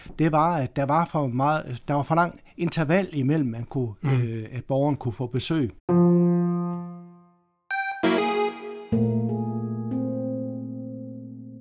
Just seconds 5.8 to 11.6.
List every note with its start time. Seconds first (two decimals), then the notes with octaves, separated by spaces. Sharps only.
5.89 F3
7.71 G5
8.03 F#3 A#3 E4
8.18 G#4
8.92 A#2 A3 A#3
9.29 G#4
9.91 C4